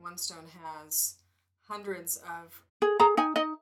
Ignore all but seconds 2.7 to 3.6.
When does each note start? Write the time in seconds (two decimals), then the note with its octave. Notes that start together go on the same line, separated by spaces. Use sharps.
2.82 G#4
3.00 G#4 A#5
3.17 D#4 G#5
3.36 D#4 D#5